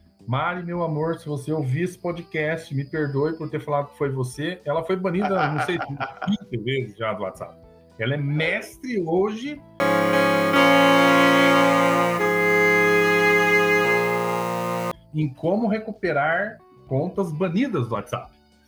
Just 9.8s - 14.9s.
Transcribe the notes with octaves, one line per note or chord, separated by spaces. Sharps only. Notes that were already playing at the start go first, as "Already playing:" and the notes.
Already playing: G#2 F3 C#4
C#4
A#2 F3 C#4
G#2 F3 G#4
A#2 F3